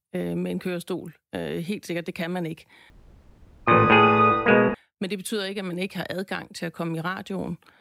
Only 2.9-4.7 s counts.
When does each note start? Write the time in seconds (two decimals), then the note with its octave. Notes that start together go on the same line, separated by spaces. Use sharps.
3.67 A1 A#2 D3 B4 D#6
3.90 A2 G#4
4.46 B2 G#3 A#3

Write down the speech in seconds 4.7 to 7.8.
Men det betyder ikke, at man ikke har adgang til at komme i radioen